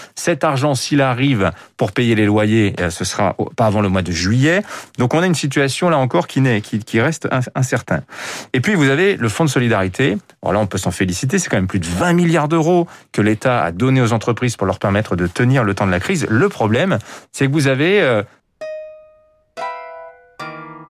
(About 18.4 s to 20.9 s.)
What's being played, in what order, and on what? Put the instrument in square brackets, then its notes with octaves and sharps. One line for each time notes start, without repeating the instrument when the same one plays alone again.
[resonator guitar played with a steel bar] D#5
[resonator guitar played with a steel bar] B4 F5 G5 [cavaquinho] E5 B5
[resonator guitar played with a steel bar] D#3 E3 A#3 [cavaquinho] D6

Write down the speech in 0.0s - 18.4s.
Cet argent, s'il arrive pour payer les loyers, eh, ce sera pas avant le mois de juillet. Donc, on a une situation là encore qui qui, qui reste incertain. Et puis, vous avez le fonds de solidarité. Alors là, on peut s'en féliciter. C'est quand même plus de 20 milliards d'euros que l'État a donné aux entreprises pour leur permettre de tenir le temps de la crise. Le problème, c'est que vous avez euh,